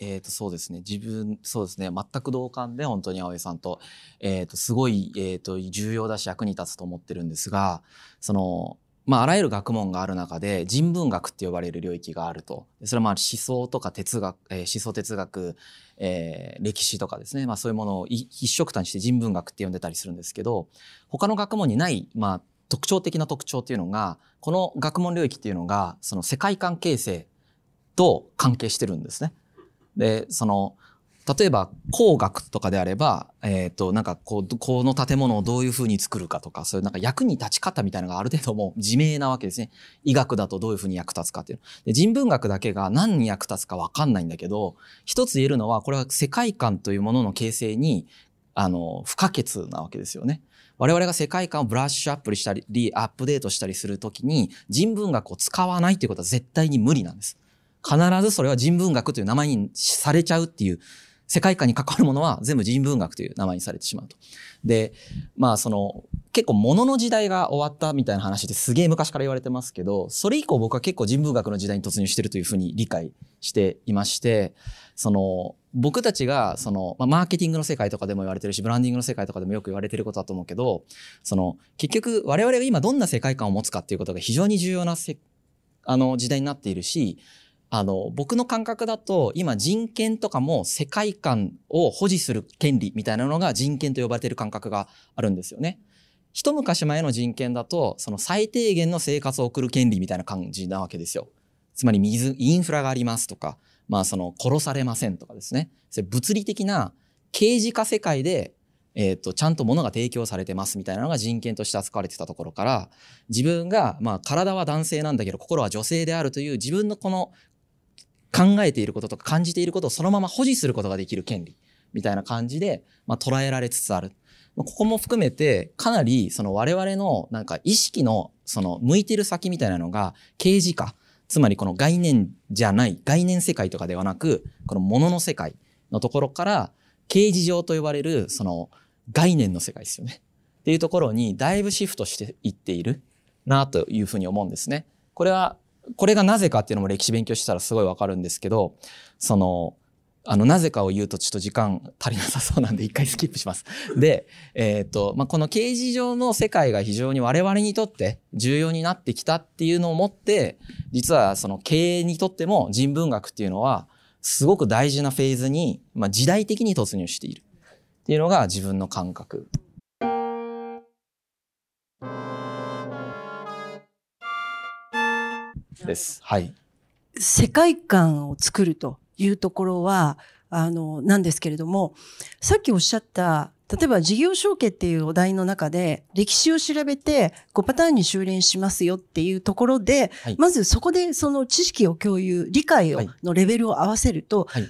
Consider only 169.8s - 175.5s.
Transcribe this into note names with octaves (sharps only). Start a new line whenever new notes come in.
A#3 G5
B2 D3 G3 G#3 C4 D4 E4 C5
C#4 F4
G#4
F5 D6
A#3 A5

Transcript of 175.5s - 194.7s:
です。はい。世界観を作るというところは、あの、なんですけれども、さっきおっしゃった、例えば事業承継っていうお題の中で、歴史を調べて5パターンに修練しますよっていうところで、はいまずそこでその知識を共有、理解を、はいのレベルを合わせると、はい。